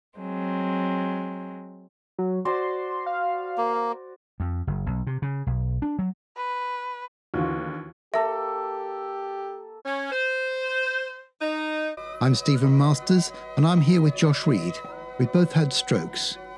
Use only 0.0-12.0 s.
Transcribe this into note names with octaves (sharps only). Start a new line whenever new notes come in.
F#3 G#3 C4
F#3
F#4 C5 D5 C6
F5
A#3
F2
F#1
B1
C3
C#3
B1
D4
F#3
B4
D#2 D3 E3 F4 F#4
A#3 G4 A4 E5
C#4
C5
D#4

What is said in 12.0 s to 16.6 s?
I'm Stephen Masters and I'm here with Josh Reed. We've both had strokes.